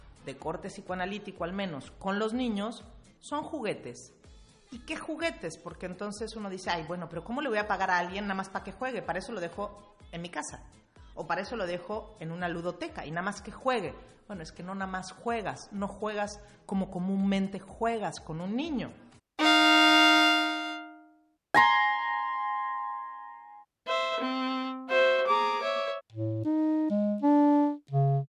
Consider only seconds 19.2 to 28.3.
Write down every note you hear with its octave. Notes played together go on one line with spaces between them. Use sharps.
D#4 F5
G#5 A#5 C6
C5 E5
C4
F#4 C5 E5
G#4 A#5 D6
C#5 E5
A2
D#4
G#3
D4
C#3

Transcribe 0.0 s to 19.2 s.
de corte psicoanalítico al menos con los niños son juguetes. ¿Y qué juguetes? Porque entonces uno dice, ay, bueno, pero ¿cómo le voy a pagar a alguien nada más para que juegue? Para eso lo dejo en mi casa. O para eso lo dejo en una ludoteca y nada más que juegue. Bueno, es que no nada más juegas, no juegas como comúnmente juegas con un niño,